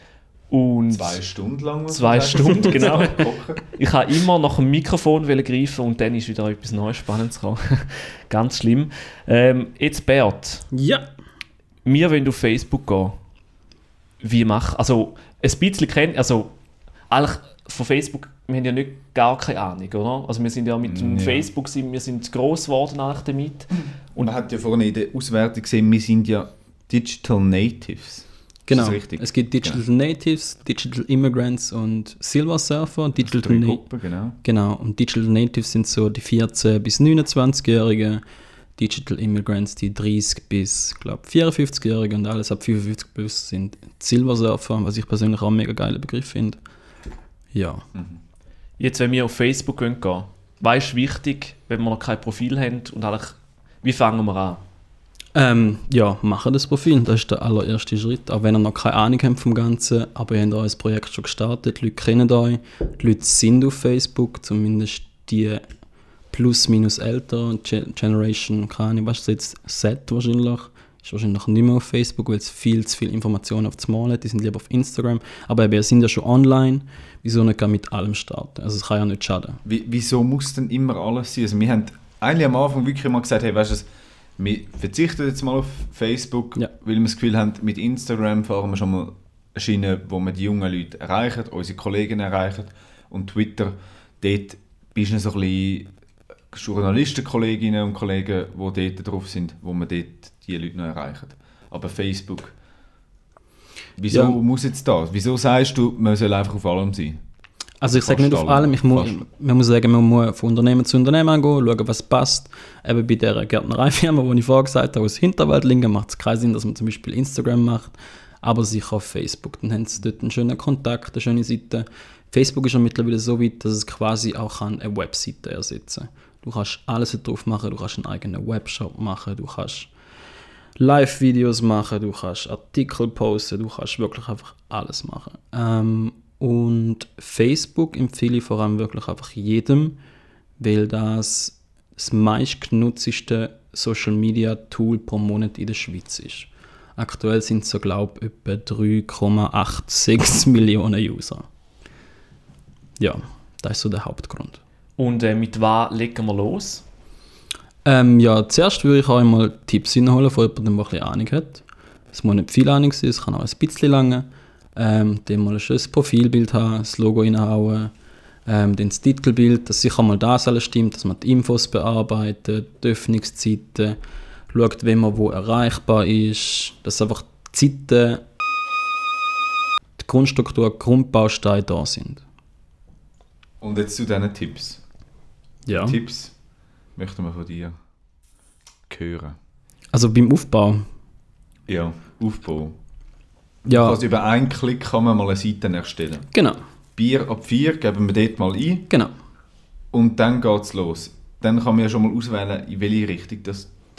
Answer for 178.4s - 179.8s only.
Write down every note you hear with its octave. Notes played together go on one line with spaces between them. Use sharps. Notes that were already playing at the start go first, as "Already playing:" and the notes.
Already playing: D#6
D#6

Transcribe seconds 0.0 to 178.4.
Und Zwei Stunden lang. Zwei. Stunden, genau. Ich habe immer nach dem Mikrofon greifen und dann ist wieder etwas Neues Spannendes gekommen. Ganz schlimm. Ähm, jetzt Bert, Ja. wir wollen auf Facebook gehen. Wie machen? Also ein bisschen kennen, also eigentlich von Facebook, wir haben ja nicht gar keine Ahnung, oder? Also wir sind ja mit dem Ja. Facebook, sind, wir sind gross geworden eigentlich damit. Und man hat ja vorhin in der Auswertung gesehen, wir sind ja Digital Natives. Genau. Es gibt Digital Natives, Digital Immigrants und Silver Surfer. Digital Drei Na Gruppen, genau. Genau, und Digital Natives sind so die 14- bis 29-Jährigen, Digital Immigrants die 30- bis, glaube 54-Jährigen und alles ab 55 plus sind Silver Surfer, was ich persönlich auch einen mega geiler Begriff finde. Ja. Jetzt, wenn wir auf Facebook gehen, gehen was ist wichtig, wenn wir noch kein Profil haben und eigentlich, wie fangen wir an? Ähm, ja, machen das Profil, das ist der allererste Schritt. Auch wenn ihr noch keine Ahnung habt vom Ganzen, aber ihr habt euer Projekt schon gestartet, die Leute kennen euch, die Leute sind auf Facebook, zumindest die plus minus älter, Ge Generation, keine Ahnung, was ist jetzt, Z wahrscheinlich, ist wahrscheinlich nicht mehr auf Facebook, weil es viel zu viel Informationen auf das Mal hat. Die sind lieber auf Instagram. Aber eben, wir sind ja schon online. Wieso nicht mit allem starten? Also es kann ja nicht schaden. Wie, wieso muss denn immer alles sein? Also wir haben eigentlich am Anfang wirklich mal gesagt, hey, weißt du, wir verzichten jetzt mal auf Facebook, Ja. weil wir das Gefühl haben, mit Instagram fahren wir schon mal eine Schiene, wo wir die jungen Leute erreichen, unsere Kollegen erreichen. Und Twitter, dort bist du so ein bisschen Journalistenkolleginnen und Kollegen, die dort drauf sind, wo wir dort die Leute noch erreichen. Aber Facebook, wieso Ja. muss jetzt das? Wieso sagst du, man soll einfach auf allem sein? Also ich sage nicht auf alle. allem, ich mu Fast. man muss sagen, man muss von Unternehmen zu Unternehmen gehen, schauen, was passt. Eben bei dieser Gärtnereifirma, die ich vorher gesagt habe, aus Hinterwaldlingen macht es keinen Sinn, dass man zum Beispiel Instagram macht, aber sicher auf Facebook. Dann haben sie dort einen schönen Kontakt, eine schöne Seite. Facebook ist ja mittlerweile so weit, dass es quasi auch kann eine Webseite ersetzen kann. Du kannst alles drauf machen, du kannst einen eigenen Webshop machen, du kannst Live-Videos machen, du kannst Artikel posten, du kannst wirklich einfach alles machen. Ähm, und Facebook empfehle ich vor allem wirklich einfach jedem, weil das das meistgenutzte Social Media Tool pro Monat in der Schweiz ist. Aktuell sind es so, glaube ich, etwa 3,86 Millionen User. Ja, das ist so der Hauptgrund. Und äh, mit was legen wir los? Ähm, ja, zuerst würde ich auch einmal Tipps hinholen von jemandem, der ein bisschen Ahnung hat. Es muss nicht viel Ahnung sein, es kann auch ein bisschen lange. Ähm, dann mal ein schönes Profilbild haben, das Logo reinhauen, ähm, dann das Titelbild, dass sicher mal das alles stimmt, dass man die Infos bearbeitet, die Öffnungszeiten, schaut, wenn man wo erreichbar ist, dass einfach die Zeiten,